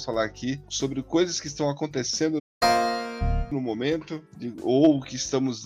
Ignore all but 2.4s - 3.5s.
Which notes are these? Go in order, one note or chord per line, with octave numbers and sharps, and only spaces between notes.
A#3 F4 A#4 C5 D#5 F5
D1